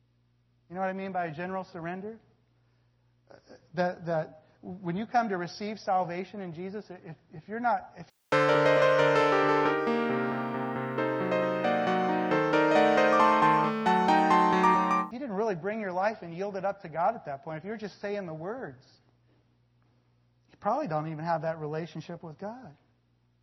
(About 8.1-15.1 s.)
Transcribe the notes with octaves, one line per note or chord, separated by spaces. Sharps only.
D3 A4 C5
A#4 D5
D3
C5 D#5
D4 C5 D#5
D3 A#4 D5
D3 A4 C5
G4 A#4
D3
A4
D#4 G4 A#4
A#3
C3
C3
C3
C3
D#4 A4 C5
F#3
C5 D#5
D#4
A#3 D5 F#5
F#3 D5 F#5
D#4
D#3 A4 C5
D#4 A#4 D5
D#5
A3 D5 F#5
D#4 C5 D#5
D6
A3 A5 C6
D#3 A5 C6
A3
F#3 F#5 A5
D#4 G5 A#5
F#3 A5 C6
F#3
A#5 D6
F#3
D6